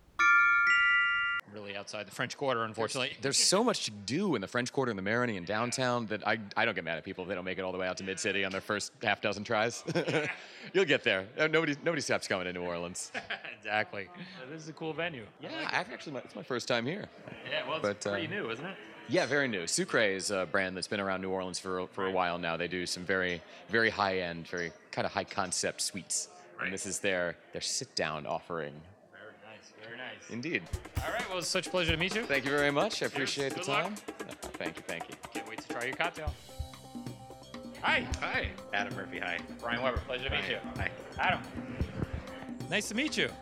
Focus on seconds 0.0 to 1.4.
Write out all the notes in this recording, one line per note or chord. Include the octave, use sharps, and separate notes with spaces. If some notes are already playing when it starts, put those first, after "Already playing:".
D6 F6 A6 C#7 D7
B6 F7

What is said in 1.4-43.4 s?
really outside the French Quarter, unfortunately. There's so much to do in the French Quarter and the Marigny and downtown that I, I don't get mad at people if they don't make it all the way out to Mid City on their first half dozen tries. You'll get there. Uh, Nobody nobody stops coming to New Orleans. exactly. This is a cool venue. Yeah, I've actually my, it's my first time here. Yeah. Well, it's But, uh, pretty new, isn't it? Yeah, very new. Sucre is a brand that's been around New Orleans for for a while now. They do some very very high end, very kind of high concept sweets. Right. And this is their their sit down offering. Very nice. Very nice. Indeed. All right. Well, it's such a pleasure to meet you. Thank you very much. I appreciate the Good time. luck. Uh, Thank you. Thank you. Can't wait to try your cocktail. Hi. Hi, Adam Murphy. Hi. Brian Weber. Pleasure to meet you. Hi. Adam. Nice to meet you.